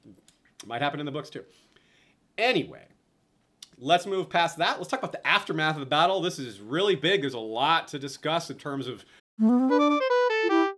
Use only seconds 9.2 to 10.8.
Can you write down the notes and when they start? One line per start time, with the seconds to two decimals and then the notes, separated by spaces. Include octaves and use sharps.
9.39 A3
9.49 B3
9.60 C4
9.70 D4 B4
9.79 D5
9.90 D5
10.00 C5
10.10 B4
10.29 A4
10.43 F4
10.49 E4 G4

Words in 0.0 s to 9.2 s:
It might happen in the books too. Anyway, let's move past that. Let's talk about the aftermath of the battle. This is really big. There's a lot to discuss in terms of